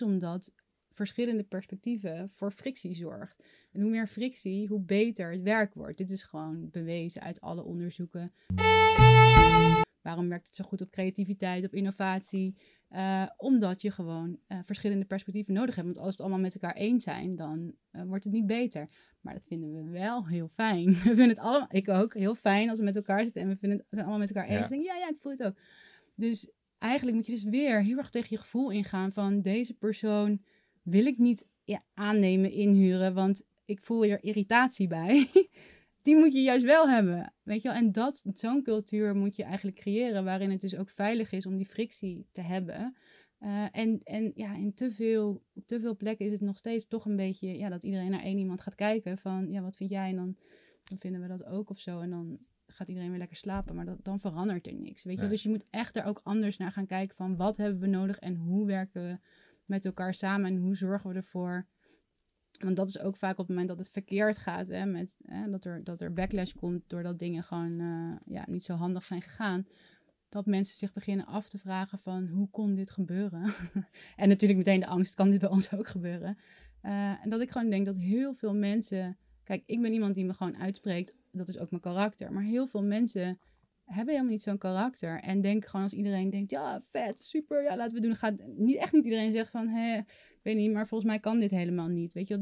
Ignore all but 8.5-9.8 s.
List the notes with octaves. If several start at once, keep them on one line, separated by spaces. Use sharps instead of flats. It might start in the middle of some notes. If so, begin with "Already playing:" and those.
Already playing: F#2
A4
B2 A4
E3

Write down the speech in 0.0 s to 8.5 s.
omdat verschillende perspectieven voor frictie zorgt. En hoe meer frictie, hoe beter het werk wordt. Dit is gewoon bewezen uit alle onderzoeken.